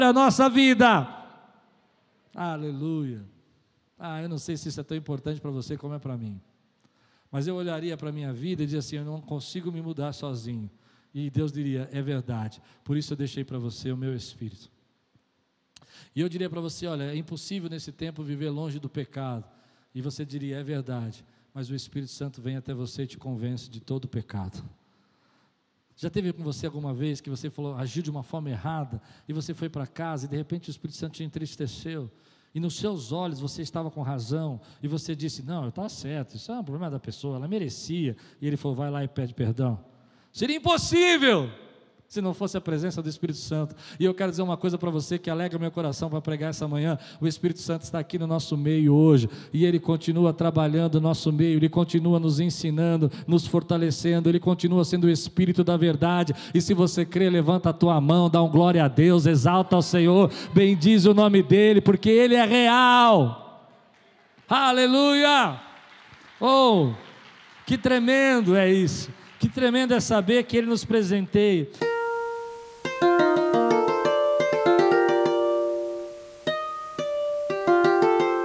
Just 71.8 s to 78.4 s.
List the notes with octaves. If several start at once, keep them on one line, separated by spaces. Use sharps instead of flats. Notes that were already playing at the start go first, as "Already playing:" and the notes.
A#4
C5
F4
D#4
D#4
A#3
A4
C5
D5
C5
A4
F4
G4
A#4
D5
D5
D#5
D5
G4
F4
G4
A4
C5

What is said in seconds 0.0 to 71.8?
a nossa vida. Aleluia. Ah, eu não sei se isso é tão importante para você como é para mim. Mas eu olharia para a minha vida e dizia assim: eu não consigo me mudar sozinho. E Deus diria: é verdade. Por isso eu deixei para você o meu espírito. E eu diria para você: olha, é impossível nesse tempo viver longe do pecado. E você diria: é verdade. Mas o Espírito Santo vem até você e te convence de todo o pecado. Já teve com você alguma vez que você falou, agiu de uma forma errada e você foi para casa e de repente o Espírito Santo te entristeceu e nos seus olhos você estava com razão e você disse: Não, eu estava certo, isso é um problema da pessoa, ela merecia. E ele falou: Vai lá e pede perdão. Seria impossível se não fosse a presença do Espírito Santo. E eu quero dizer uma coisa para você que alegra meu coração para pregar essa manhã: o Espírito Santo está aqui no nosso meio hoje, e ele continua trabalhando no nosso meio, ele continua nos ensinando, nos fortalecendo, ele continua sendo o Espírito da verdade. E se você crê, levanta a tua mão, dá um glória a Deus, exalta ao Senhor, bendize o nome dele, porque ele é real. Aleluia! Oh, que tremendo é isso! Que tremendo é saber que Ele nos presenteia.